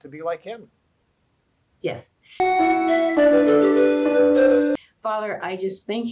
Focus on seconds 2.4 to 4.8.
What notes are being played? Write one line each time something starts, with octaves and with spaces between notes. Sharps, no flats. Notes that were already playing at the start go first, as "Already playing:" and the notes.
Already playing: F#4 F#5
E4
E5
D4 D5
B4
A4
G4
B4
D4
C5
B4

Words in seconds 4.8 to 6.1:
Father, I just thank